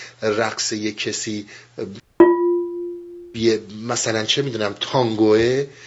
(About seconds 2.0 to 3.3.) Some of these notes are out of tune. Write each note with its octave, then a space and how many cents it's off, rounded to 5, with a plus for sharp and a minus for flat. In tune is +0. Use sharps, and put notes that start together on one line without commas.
F4 -5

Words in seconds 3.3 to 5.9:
مثلا چه می‌دونم تانگوه